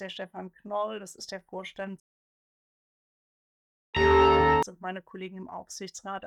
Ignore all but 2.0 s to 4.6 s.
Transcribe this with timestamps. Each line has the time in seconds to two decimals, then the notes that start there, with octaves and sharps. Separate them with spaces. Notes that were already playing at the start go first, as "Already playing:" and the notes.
3.96 D#2 A#3 C#4 G4 A4 A#5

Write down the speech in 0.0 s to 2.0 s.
der Stefan Knoll, das ist der Vorstand,